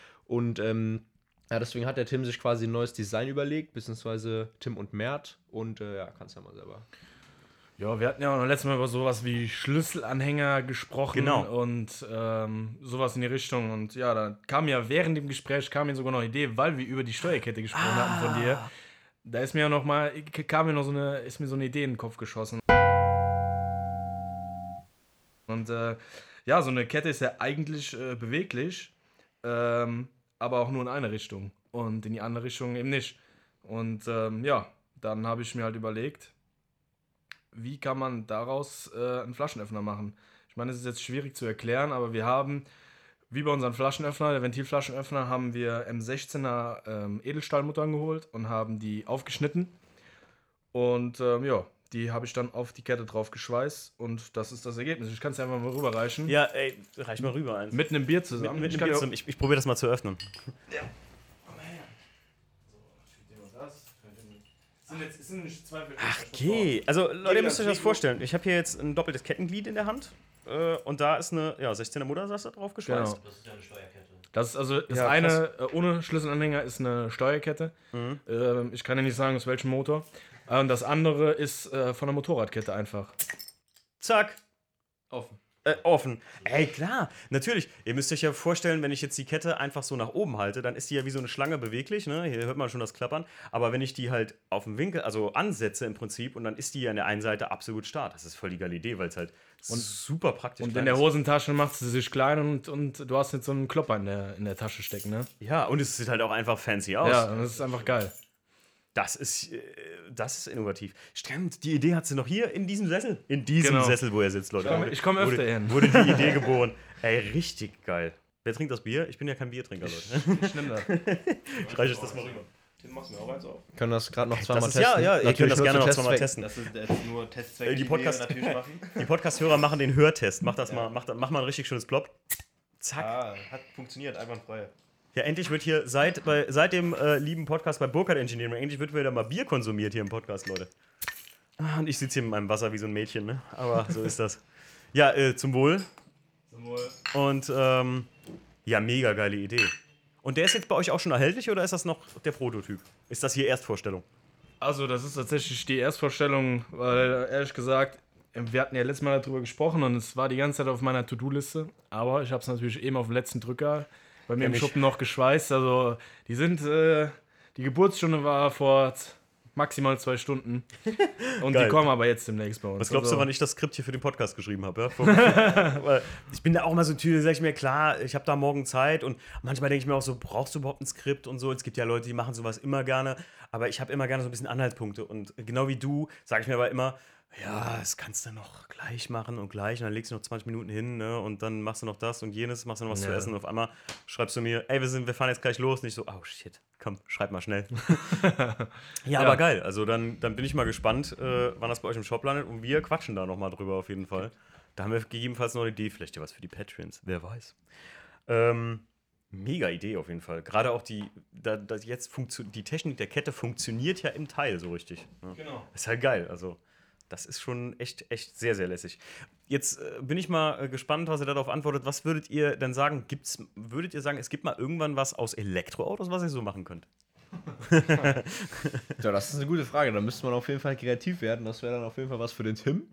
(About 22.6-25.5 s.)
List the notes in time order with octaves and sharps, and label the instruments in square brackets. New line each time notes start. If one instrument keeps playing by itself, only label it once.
[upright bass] F#2 C3 [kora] B4 [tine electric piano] F5 G5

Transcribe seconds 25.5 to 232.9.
Und äh, ja, so eine Kette ist ja eigentlich äh, beweglich, ähm, aber auch nur in eine Richtung. Und in die andere Richtung eben nicht. Und ähm, ja, dann habe ich mir halt überlegt, wie kann man daraus äh, einen Flaschenöffner machen? Ich meine, es ist jetzt schwierig zu erklären, aber wir haben, wie bei unseren Flaschenöffner, der Ventilflaschenöffner, haben wir M16er ähm, Edelstahlmuttern geholt und haben die aufgeschnitten. Und ähm, ja, die habe ich dann auf die Kette drauf geschweißt und das ist das Ergebnis. Ich kann es einfach mal rüberreichen. Ja, ey, reich mal rüber eins. Mit einem Bier mit, zusammen. mit ich auch- zusammen. Ich, ich probiere das mal zu öffnen. Ach, geh. Also, Leute, ihr müsst euch das vorstellen. Ich habe hier jetzt ein doppeltes Kettenglied in der Hand. Äh, und da ist eine ja, 16er Muttersasse drauf geschweißt. Genau. Das ist ja eine Steuerkette. Das ist also das Ja, eine äh, ohne Schlüsselanhänger ist eine Steuerkette. Mhm. Ähm, ich kann ja nicht sagen, aus welchem Motor. Und das andere ist äh, von der Motorradkette einfach. Zack. Offen. Äh, offen. Ey, klar, natürlich. Ihr müsst euch ja vorstellen, wenn ich jetzt die Kette einfach so nach oben halte, dann ist die ja wie so eine Schlange beweglich, ne? Hier hört man schon das Klappern. Aber wenn ich die halt auf dem Winkel, also ansetze im Prinzip, und dann ist die ja an der einen Seite absolut starr. Das ist voll die geile Idee, weil es halt super praktisch Und klein in der ist. Hosentasche macht sie sich klein und, und du hast jetzt so einen Klopper in der, in der Tasche stecken, ne? Ja, und es sieht halt auch einfach fancy aus. Ja, und das ist einfach geil. Das ist, äh, das ist innovativ. Stimmt, die Idee hat sie noch hier in diesem Sessel. In diesem Genau. Sessel, wo er sitzt, Leute. Ich komm- Wurde- ich komm öfter wurde, hin. Wurde die Idee geboren. Ey, richtig geil. Wer trinkt das Bier? Ich bin ja kein Biertrinker, Leute. Ich nehm das. Ich reiche euch das mal rüber. Tim, machst du mir auch eins auf? Können das gerade noch zweimal Das ist, ja, ja, ihr könnt das gerne noch zweimal testen. Das ist jetzt nur Testzwecke, die die, Podcast- wir natürlich machen. Die Podcast-Hörer machen den Hörtest. Mach das mal, mach, mach mal ein richtig schönes Plopp. Zack. Ah, hat funktioniert, einwandfrei. Ja, endlich wird hier seit, bei, seit dem äh, lieben Podcast bei Burkhardt Engineering, endlich wird wieder mal Bier konsumiert hier im Podcast, Leute. Ah, Und ich sitze hier mit meinem Wasser wie so ein Mädchen, ne? Aber so ist das. Ja, äh, zum Wohl. Und ähm, ja, mega geile Idee. Und der ist jetzt bei euch auch schon erhältlich oder ist das noch der Prototyp? Ist das hier Erstvorstellung? Also, das ist tatsächlich die Erstvorstellung, weil ehrlich gesagt, wir hatten ja letztes Mal darüber gesprochen und es war die ganze Zeit auf meiner To-Do-Liste. Aber ich habe es natürlich eben auf den letzten Drücker bei mir im. Schuppen noch geschweißt. Also, die sind, äh, die Geburtsstunde war vor maximal zwei Stunden. Und Geil. die kommen aber jetzt demnächst bei uns. Was glaubst also, du, wann ich das Skript hier für den Podcast geschrieben habe? Ja? Ich bin da auch mal so ein Typ, sag ich mir, klar, ich habe da morgen Zeit und manchmal denke ich mir auch so, brauchst du überhaupt ein Skript und so? Es gibt ja Leute, die machen sowas immer gerne, aber ich habe immer gerne so ein bisschen Anhaltspunkte und genau wie du sage ich mir aber immer, ja, das kannst du noch gleich machen und gleich und dann legst du noch 20 Minuten hin ne? und dann machst du noch das und jenes, machst du noch was zu Ja. essen und auf einmal schreibst du mir, ey, wir, sind, wir fahren jetzt gleich los. Nicht so, oh shit, komm, schreib mal schnell. ja, aber geil. Also dann, dann bin ich mal gespannt, äh, wann das bei euch im Shop landet und wir quatschen da nochmal drüber auf jeden Fall. Da haben wir gegebenenfalls noch eine Idee, vielleicht ja was für die Patreons, wer weiß. Ähm, mega Idee auf jeden Fall. Gerade auch die, da, da jetzt funktio- die Technik der Kette funktioniert ja im Teil so richtig. Ne? Genau. Ist halt geil. Also, das ist schon echt, echt sehr, sehr lässig. Jetzt äh, bin ich mal äh, gespannt, was ihr darauf antwortet. Was würdet ihr denn sagen? Gibt's, würdet ihr sagen, es gibt mal irgendwann was aus Elektroautos, was ihr so machen könnt? Ja, das ist eine gute Frage. Da müsste man auf jeden Fall kreativ werden. Das wäre dann auf jeden Fall was für den Tim.